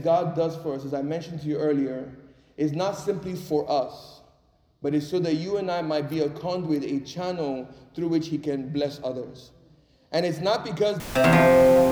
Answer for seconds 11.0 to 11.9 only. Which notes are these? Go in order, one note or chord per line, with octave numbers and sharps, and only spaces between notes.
C3
E2
F3